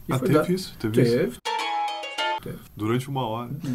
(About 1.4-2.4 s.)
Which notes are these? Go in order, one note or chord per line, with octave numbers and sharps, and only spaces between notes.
A3 A#4 A5
E4 G#5 C#6
D#5
C#5
F4 A4 D#5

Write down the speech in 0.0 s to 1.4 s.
E ah, teve da... isso? Teve, teve, isso?